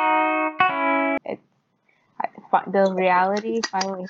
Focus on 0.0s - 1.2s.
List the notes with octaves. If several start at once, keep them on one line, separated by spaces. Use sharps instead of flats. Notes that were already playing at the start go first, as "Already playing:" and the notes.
Already playing: D#4 F#4
F#4
C#4 E4